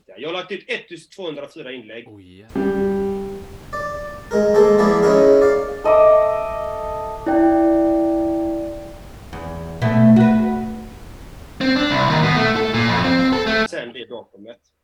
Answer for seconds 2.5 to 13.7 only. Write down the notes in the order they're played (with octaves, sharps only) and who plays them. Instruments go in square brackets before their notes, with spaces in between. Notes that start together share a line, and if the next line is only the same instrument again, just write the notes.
[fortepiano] G3
[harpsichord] D5
G#3 A#4
G#3 A#3 A4 C5
F3 A#3 B3 E4 G#4 D5
C#4 D#4 E4 G#4 A#4
D5 F5
[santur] A4 D#5 E5 D6
[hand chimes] E4 D5 G5
[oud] E2
B2 A3 E5
F#4 B4
[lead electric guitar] C4
D4
C2
D#2
B2
A3
A4
A#2
F2
C4
A4
A3